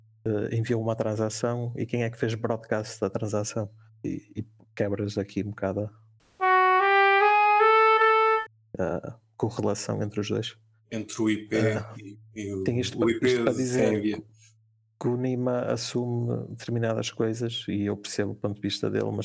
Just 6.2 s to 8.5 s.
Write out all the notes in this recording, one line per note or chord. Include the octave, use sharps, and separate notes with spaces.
F#4
G4
G#4
A4
A4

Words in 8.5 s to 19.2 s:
a correlação entre os dois. Entre o IP Ah. e, e o, Tem isto o IP isto para dizer. Que o Nima assume determinadas coisas e eu percebo o ponto de vista dele, mas